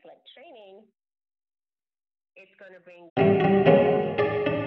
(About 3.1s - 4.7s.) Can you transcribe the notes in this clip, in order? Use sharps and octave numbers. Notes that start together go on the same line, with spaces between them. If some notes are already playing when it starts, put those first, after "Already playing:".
B2 G3 A3
G3 F#4
B2 F#3 G#3 A#3 B3
G#4 D5
D4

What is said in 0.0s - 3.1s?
select training, it's going to bring